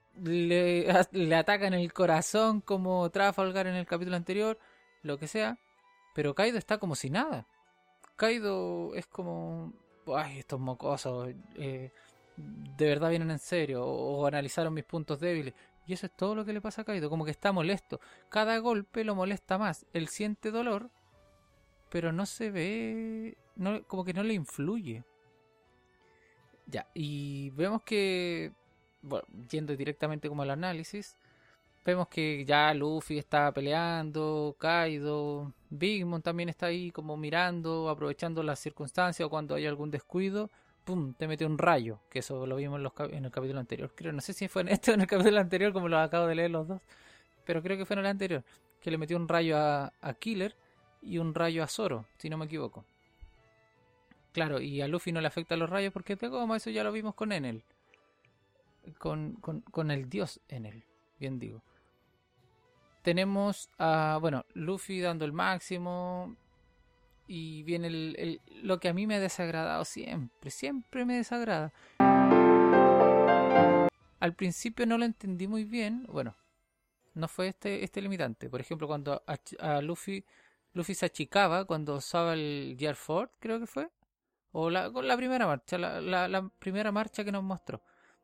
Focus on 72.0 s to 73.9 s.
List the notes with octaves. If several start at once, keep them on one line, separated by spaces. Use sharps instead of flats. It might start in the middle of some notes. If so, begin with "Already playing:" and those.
Already playing: F2 C3 G3 G4
F4 A4
F2 C3 G3 G4 C5
A4 D5
C5 F5
G5
G2 D3 F3 C5 F5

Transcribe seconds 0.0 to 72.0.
le, le atacan el corazón como Trafalgar en el capítulo anterior, lo que sea. Pero Kaido está como si nada. Kaido es como... Ay, estos mocosos. Eh, de verdad vienen en serio. O, o, analizaron mis puntos débiles. Y eso es todo lo que le pasa a Kaido. Como que está molesto. Cada golpe lo molesta más. Él siente dolor. Pero no se ve no, como que no le influye. Ya, y vemos que, bueno, yendo directamente como al análisis, vemos que ya Luffy está peleando, Kaido, Big Mom también está ahí como mirando, aprovechando las circunstancias o cuando hay algún descuido, ¡pum! te mete un rayo, que eso lo vimos en, los, en el capítulo anterior. Creo, no sé si fue en este o en el capítulo anterior, como lo acabo de leer los dos, pero creo que fue en el anterior, que le metió un rayo a, a Killer y un rayo a Zoro, si no me equivoco. Claro, y a Luffy no le afecta los rayos porque de goma, eso ya lo vimos con Enel. Con, con, con el dios Enel, bien digo. tenemos a, bueno, Luffy dando el máximo. Y viene el, lo que a mí me ha desagradado siempre, siempre me desagrada.